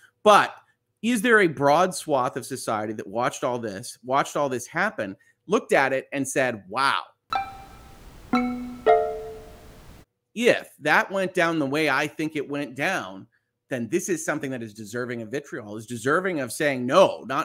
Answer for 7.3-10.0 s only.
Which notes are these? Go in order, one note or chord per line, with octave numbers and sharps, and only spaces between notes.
G5 E6
B3 E6 C#7
A4 D#5 F5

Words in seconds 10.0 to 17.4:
if that went down the way I think it went down, then this is something that is deserving of vitriol, is deserving of saying, no, not